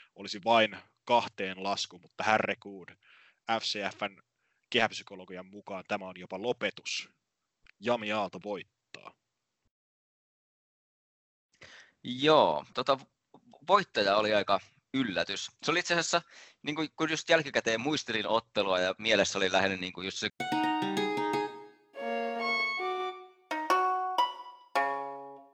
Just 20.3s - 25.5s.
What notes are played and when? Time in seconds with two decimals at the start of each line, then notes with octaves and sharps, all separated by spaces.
20.40 F#5
20.52 D#4
20.63 A#5
20.82 G3
20.97 G#4
21.17 D#4
21.33 G#4
21.96 A#3 C#5
22.42 C#6
22.78 F#4 D6
23.51 D#4
23.70 F#4
24.18 B5
24.75 C#3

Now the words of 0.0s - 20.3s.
olisi vain kahteen lasku, mutta herrekuud, FCFn kehäpsykologian mukaan tämä on jopa lopetus. Jami Aalto voittaa. Joo, tota, voittaja oli aika yllätys. Se oli itse asiassa, niin kuin, kun just jälkikäteen muistelin ottelua ja mielessä oli lähinnä niin kuin just se,